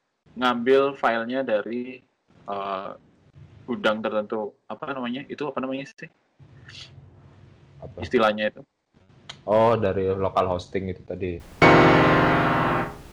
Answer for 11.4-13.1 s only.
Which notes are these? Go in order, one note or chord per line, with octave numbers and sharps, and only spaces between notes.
A#1 E2 C3 D#3 F4 C#7